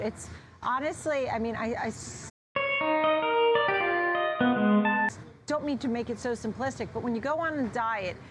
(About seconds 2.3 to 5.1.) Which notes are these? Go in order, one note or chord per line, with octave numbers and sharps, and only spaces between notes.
C#5
D#4
D#5
A#4
D5
G4
F4
D#5
B3
G#3
A5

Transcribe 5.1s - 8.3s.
don't mean to make it so simplistic, but when you go on a diet